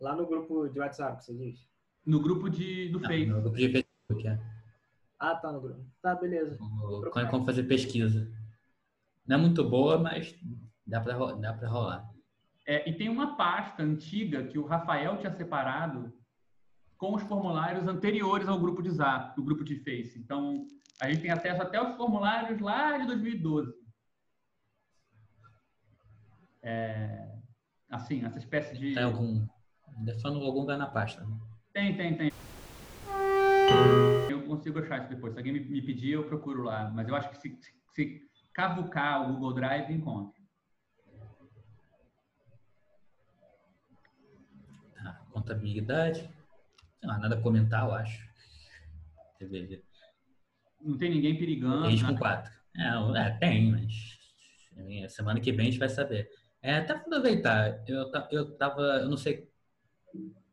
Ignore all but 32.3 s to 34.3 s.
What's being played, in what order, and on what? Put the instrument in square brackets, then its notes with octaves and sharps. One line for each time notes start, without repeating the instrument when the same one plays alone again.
[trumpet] G4
[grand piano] B2 F#7 [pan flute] G#4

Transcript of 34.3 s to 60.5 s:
Eu consigo achar isso depois. Se alguém me, me pedir, eu procuro lá. Mas eu acho que se, se cavucar o Google Drive, encontra. Tá, contabilidade. Lá, nada a comentar, eu acho. Não tem ninguém perigando. Gente com nada. quatro. É, o- é, tem, mas semana que vem a gente vai saber. É, até aproveitar, eu, eu tava, eu não sei.